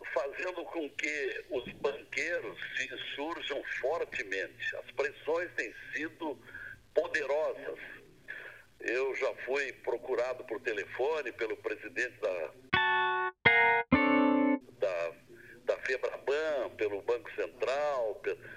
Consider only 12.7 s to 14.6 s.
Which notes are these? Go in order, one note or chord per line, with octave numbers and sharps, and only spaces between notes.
F#4 A5
A#4 F5 F#5 G#5 A#5
C4 D4 A4 C#5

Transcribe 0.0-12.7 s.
fazendo com que os banqueiros se surjam fortemente. As pressões têm sido poderosas eu já fui procurado por telefone pelo presidente da,